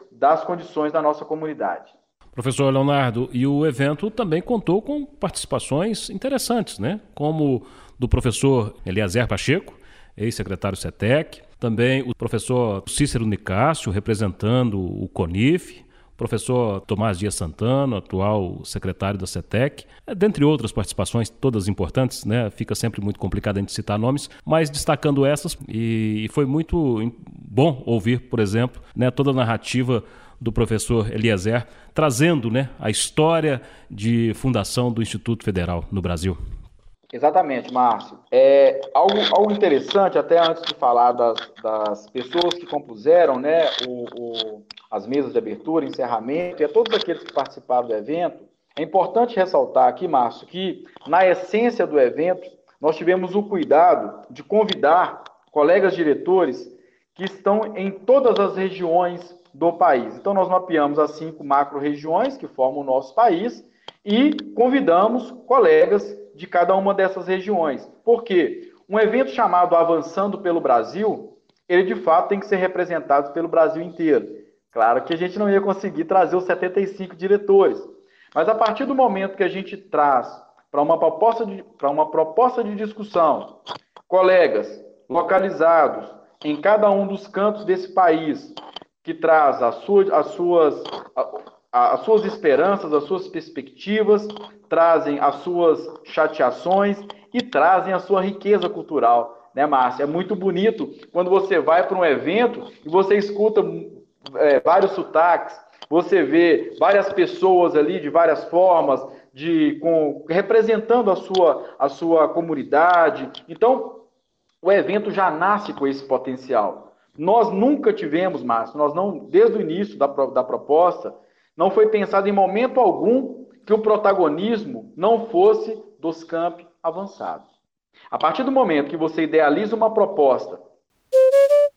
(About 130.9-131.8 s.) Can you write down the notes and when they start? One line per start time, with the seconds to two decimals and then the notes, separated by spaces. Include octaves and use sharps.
131.13 C5
131.32 C#5
131.49 D5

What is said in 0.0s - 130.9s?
das condições da nossa comunidade. Professor Leonardo, e o evento também contou com participações interessantes, né? Como do professor Eliezer Pacheco, ex-secretário SETEC, também o professor Cícero Nicásio, representando o CONIF, professor Tomás Dias Santana, atual secretário da CETEC, é, dentre outras participações, todas importantes, né? Fica sempre muito complicado a gente citar nomes, mas destacando essas, e foi muito bom ouvir, por exemplo, né, toda a narrativa do professor Eliezer, trazendo né, a história de fundação do Instituto Federal no Brasil. Exatamente, Márcio. É, algo, algo interessante, até antes de falar das, das pessoas que compuseram né, o, o, as mesas de abertura, encerramento, e a todos aqueles que participaram do evento, é importante ressaltar aqui, Márcio, que na essência do evento, nós tivemos o cuidado de convidar colegas diretores que estão em todas as regiões do país. Então, nós mapeamos as cinco macro-regiões que formam o nosso país e convidamos colegas de cada uma dessas regiões. Por quê? Um evento chamado Avançando pelo Brasil, ele de fato tem que ser representado pelo Brasil inteiro. Claro que a gente não ia conseguir trazer os 75 diretores, mas a partir do momento que a gente traz para uma proposta de, para uma proposta de discussão, colegas localizados em cada um dos cantos desse país, que traz as suas, as suas, as suas esperanças, as suas perspectivas, trazem as suas chateações e trazem a sua riqueza cultural, né, Márcia? É muito bonito quando você vai para um evento e você escuta é, vários sotaques, você vê várias pessoas ali de várias formas, de com, representando a sua, a sua comunidade. Então, o evento já nasce com esse potencial. Nós nunca tivemos, Márcio, nós não, desde o início da, da proposta, não foi pensado em momento algum que o protagonismo não fosse dos campi avançados. A partir do momento que você idealiza uma proposta